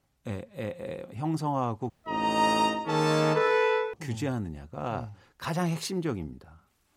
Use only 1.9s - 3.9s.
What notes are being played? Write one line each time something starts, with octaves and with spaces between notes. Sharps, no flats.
A1 F2 D#4 D#5 A#5
D#3 G#3 A#3 C#4 A4 A5
A4 B4 A5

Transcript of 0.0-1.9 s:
에, 에, 에, 형성하고